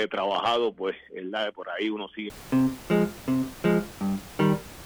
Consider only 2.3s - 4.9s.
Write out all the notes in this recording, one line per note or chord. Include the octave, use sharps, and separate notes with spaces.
C3
F3 G#3
C3
F3 G#3
G2
D#3 G3